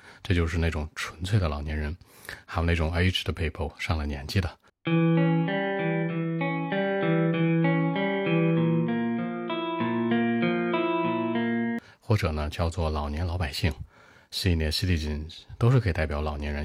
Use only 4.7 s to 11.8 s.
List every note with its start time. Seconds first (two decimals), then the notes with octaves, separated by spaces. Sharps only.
4.87 E3
5.17 C#4
5.48 G3
5.79 E3
6.10 E3
6.41 C#4
6.72 G3
7.03 E3
7.34 E3
7.64 C#4
7.96 G3
8.26 E3
8.57 A#2
8.88 A#3
9.19 F3
9.50 E4
9.80 A#2
10.11 A#3
10.42 F3
10.74 E4
11.05 A#2
11.35 A#3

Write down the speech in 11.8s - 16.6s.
或者呢叫做老年老百姓 senior citizens，都是可以代表老年人。